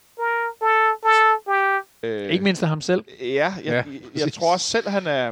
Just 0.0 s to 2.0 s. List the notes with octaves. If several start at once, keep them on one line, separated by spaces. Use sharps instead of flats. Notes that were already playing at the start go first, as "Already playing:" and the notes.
A#4
A4
A4
G4